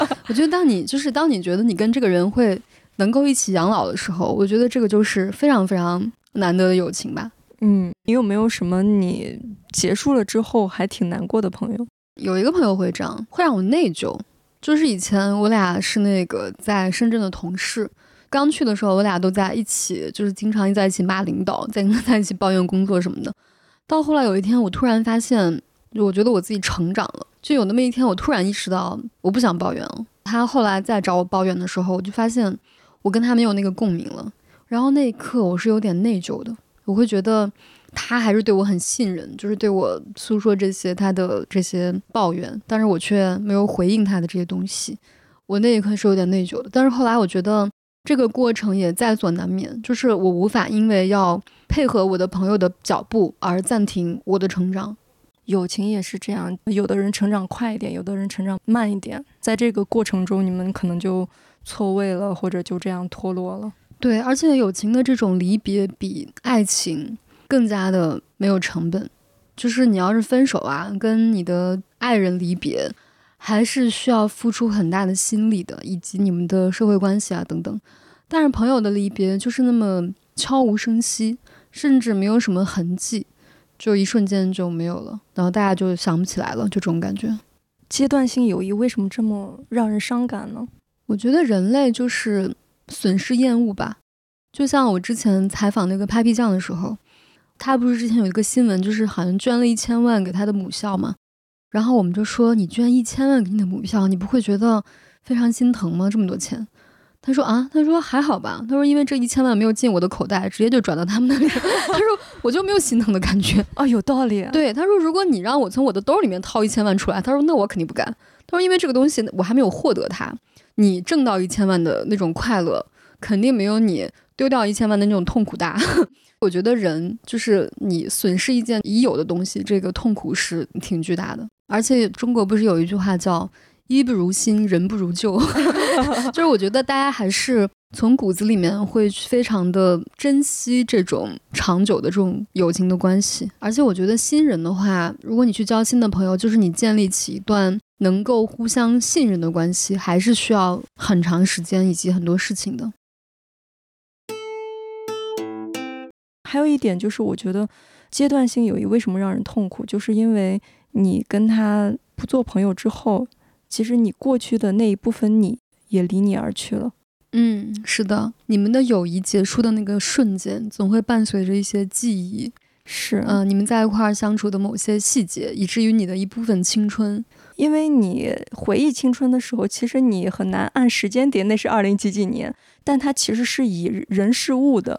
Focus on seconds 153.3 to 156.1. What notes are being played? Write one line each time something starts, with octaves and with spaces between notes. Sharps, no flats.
A4
A4
A2
C4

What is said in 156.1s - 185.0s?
还有一点就是，我觉得阶段性友谊为什么让人痛苦，就是因为你跟他不做朋友之后，其实你过去的那一部分你也离你而去了。嗯，是的，你们的友谊结束的那个瞬间，总会伴随着一些记忆。是，嗯，你们在一块儿相处的某些细节，以至于你的一部分青春。因为你回忆青春的时候，其实你很难按时间点，那是二零几几年，但它其实是以人事物的。